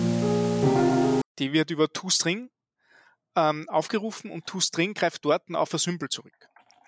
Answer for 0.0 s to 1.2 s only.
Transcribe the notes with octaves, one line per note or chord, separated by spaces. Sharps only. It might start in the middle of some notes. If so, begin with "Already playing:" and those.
Already playing: A#2 F3
G#4
C3 D#3 G4
F4
F4
G#4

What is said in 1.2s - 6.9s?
Die wird über ToString ähm, aufgerufen und ToString greift dort auf ein Symbol zurück.